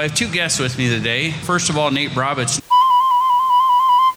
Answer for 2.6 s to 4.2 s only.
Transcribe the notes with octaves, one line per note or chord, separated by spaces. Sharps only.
B5
C6
B5
C6
B5
C6
B5
C6
B5
C6
B5
C6
B5
C6